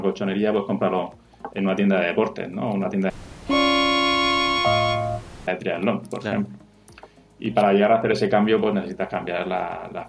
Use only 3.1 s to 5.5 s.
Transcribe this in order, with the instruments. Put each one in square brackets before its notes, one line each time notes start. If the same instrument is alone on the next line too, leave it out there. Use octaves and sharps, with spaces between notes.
[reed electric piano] C#4 D5 [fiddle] F4 C#6
[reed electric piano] A2 D#5 F5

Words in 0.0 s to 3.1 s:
colchonería, pues cómpralos en una tienda de deportes, ¿no? Una tienda